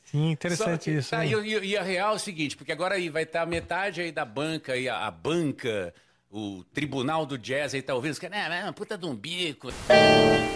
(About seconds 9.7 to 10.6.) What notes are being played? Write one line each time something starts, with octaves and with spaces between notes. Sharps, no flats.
F#2 A#2 D#3 A3 G4 D#5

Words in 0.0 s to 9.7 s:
Sim, interessante que- isso, tá, hein? e, e- a real é o seguinte, porque agora aí vai estar metade aí da banca, aí a, a banca, o tribunal do jazz aí tá ouvindo, os caras, né, né, puta de um bico,